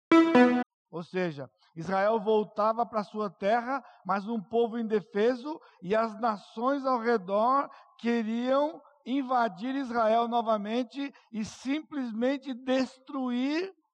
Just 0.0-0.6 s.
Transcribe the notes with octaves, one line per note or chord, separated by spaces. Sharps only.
E4
B3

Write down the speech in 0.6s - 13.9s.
Ou seja, Israel voltava para sua terra, mas um povo indefeso e as nações ao redor queriam invadir Israel novamente e simplesmente destruir